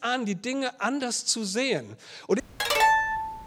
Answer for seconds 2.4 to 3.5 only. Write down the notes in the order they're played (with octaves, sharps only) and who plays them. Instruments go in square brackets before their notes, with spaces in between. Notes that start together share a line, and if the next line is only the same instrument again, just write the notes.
[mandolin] G#5
A#4
D5
A4
A5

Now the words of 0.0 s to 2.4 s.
an, die Dinge anders zu sehen. Und